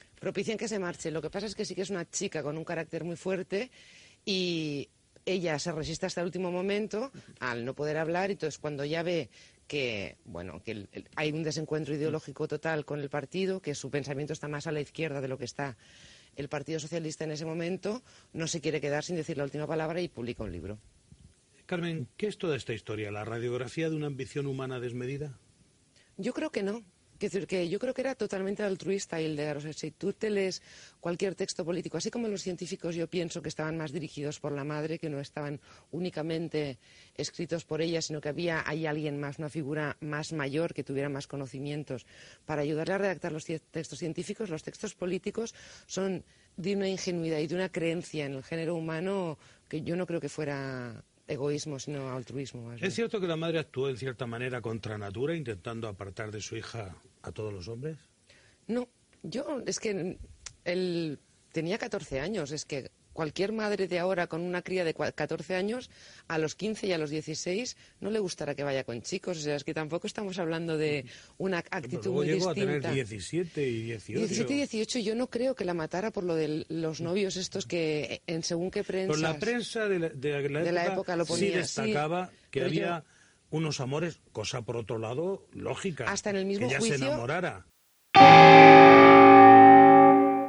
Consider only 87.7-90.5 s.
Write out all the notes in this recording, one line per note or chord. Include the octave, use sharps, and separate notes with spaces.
C#4 G4